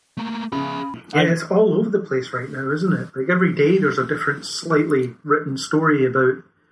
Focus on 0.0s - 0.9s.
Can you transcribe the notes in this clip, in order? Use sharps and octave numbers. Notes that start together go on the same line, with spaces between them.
A3 A#3
C#3 G#4 E5 B5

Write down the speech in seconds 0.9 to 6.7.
Yeah, it's all over the place right now, isn't it? Like every day there's a different, slightly written story about,